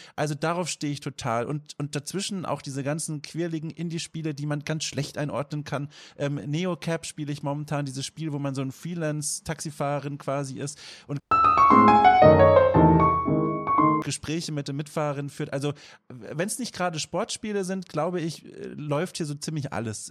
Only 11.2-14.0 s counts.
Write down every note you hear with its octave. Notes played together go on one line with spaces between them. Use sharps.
E6
D#6
C#6
A2 G#3 C4 C6
G#5
F#5
F#2 D#3 A3 D#5
C#5
C5
E2 C3 D#3 A3 D#4 A5
C#6
D#3 G#3 C4 E4
C#6
D#3 A3 D#4 C6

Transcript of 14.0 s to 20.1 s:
Gespräche mit den Mitfahrerinnen führt. Also wenn es nicht gerade Sportspiele sind, glaube ich, äh, läuft hier so ziemlich alles.